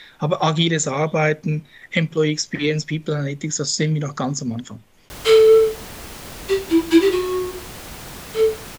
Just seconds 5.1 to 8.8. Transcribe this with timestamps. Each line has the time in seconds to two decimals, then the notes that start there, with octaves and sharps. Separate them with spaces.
5.25 A4
6.49 G4
6.70 E4
6.91 E4
7.01 G4
7.11 F#4
8.34 A4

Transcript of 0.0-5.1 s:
Aber agiles Arbeiten, Employee Experience, People Analytics, das sehen wir noch ganz am Anfang.